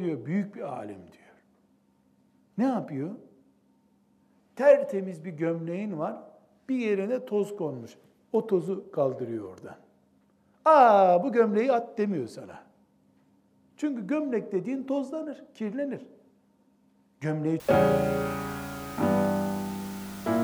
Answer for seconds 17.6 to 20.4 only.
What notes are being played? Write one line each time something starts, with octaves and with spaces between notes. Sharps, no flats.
E2 C#3 G3 C#4
G2 E3 G3 B3
A#2 A#3 E4